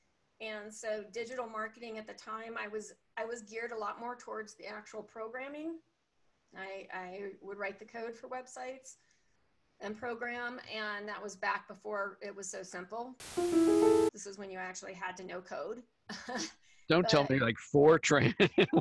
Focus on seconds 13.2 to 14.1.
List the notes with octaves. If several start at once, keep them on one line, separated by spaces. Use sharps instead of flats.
F4
E4
G#4
A4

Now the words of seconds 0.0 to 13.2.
And so digital marketing at the time, I was I was geared a lot more towards the actual programming. I, I would write the code for websites and program, and that was back before it was so simple.